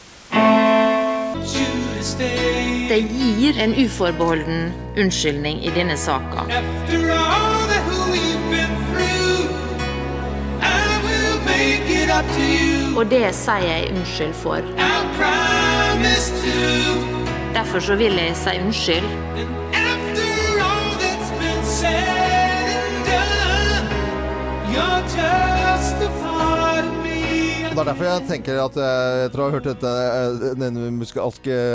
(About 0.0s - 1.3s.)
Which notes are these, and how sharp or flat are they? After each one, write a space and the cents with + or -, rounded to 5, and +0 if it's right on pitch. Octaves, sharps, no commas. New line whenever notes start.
A3 +0 C4 +0